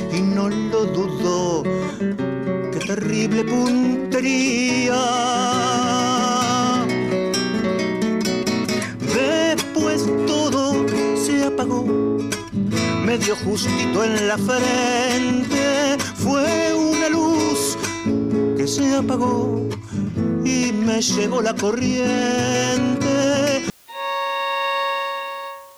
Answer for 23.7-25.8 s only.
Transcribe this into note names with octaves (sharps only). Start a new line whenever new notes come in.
C#5 A#5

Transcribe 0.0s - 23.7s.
y no lo dudó. Qué terrible puntería. Después. Me dio justito en la frente. Fue una luz que se apagó y me llevó la corriente.